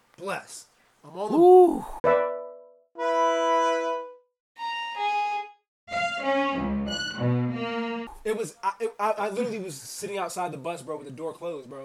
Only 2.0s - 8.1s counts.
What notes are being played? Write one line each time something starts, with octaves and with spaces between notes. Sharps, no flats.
B4 D5 E5
E4 B4
A#5
G#4
F5
C#4
C#2
F#6
B2
A#3